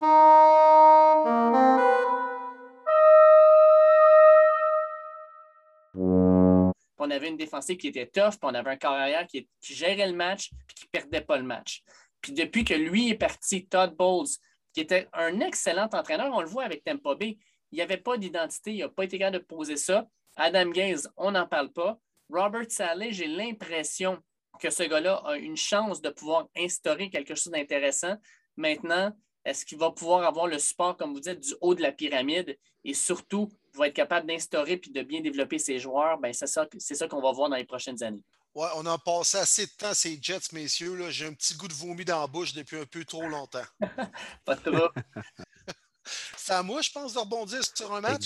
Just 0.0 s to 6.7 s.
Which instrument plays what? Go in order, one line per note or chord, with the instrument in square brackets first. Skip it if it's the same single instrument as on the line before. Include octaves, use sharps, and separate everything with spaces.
[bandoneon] D#4
A#3
C4
B4
[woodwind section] D#5 E6
[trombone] F#2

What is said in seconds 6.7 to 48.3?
Puis on avait une défensive qui était tough, puis on avait un carrière qui, qui gérait le match, puis qui ne perdait pas le match. Puis depuis que lui est parti, Todd Bowles, qui était un excellent entraîneur, on le voit avec Tampa Bay, il n'y avait pas d'identité, il n'a pas été capable de poser ça. Adam Gaze, on n'en parle pas. Robert Saleh, j'ai l'impression que ce gars-là a une chance de pouvoir instaurer quelque chose d'intéressant. Maintenant, est-ce qu'il va pouvoir avoir le support, comme vous dites, du haut de la pyramide? Et surtout va être capable d'instaurer puis de bien développer ses joueurs? Ben, c'est ça, ça qu'on va voir dans les prochaines années. Ouais, on a passé assez de temps ces Jets, messieurs. J'ai un petit goût de vomi dans la bouche depuis un peu trop longtemps. Pas de c'est à moi, je pense, de rebondir sur un match.